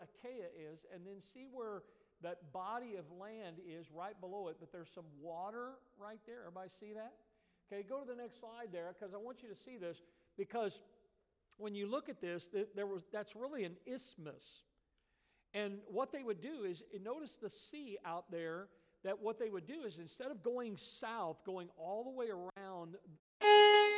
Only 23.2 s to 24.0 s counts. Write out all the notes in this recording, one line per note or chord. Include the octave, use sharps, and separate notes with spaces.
G#4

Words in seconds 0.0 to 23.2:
Achaia is, and then see where that body of land is right below it, but there's some water right there. Everybody see that? Okay, go to the next slide there because I want you to see this because when you look at this, there was, that's really an isthmus. And what they would do is, notice the sea out there, that what they would do is instead of going south, going all the way around